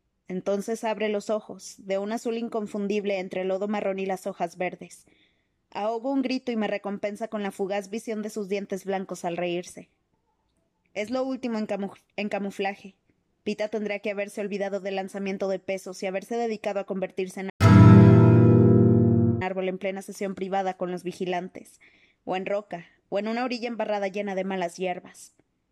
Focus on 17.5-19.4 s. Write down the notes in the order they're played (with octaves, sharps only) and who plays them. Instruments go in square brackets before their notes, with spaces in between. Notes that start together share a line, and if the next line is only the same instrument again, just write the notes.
[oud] G2 A#2 E3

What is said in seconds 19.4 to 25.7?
árbol en plena sesión privada con los vigilantes, o en roca, o en una orilla embarrada llena de malas hierbas.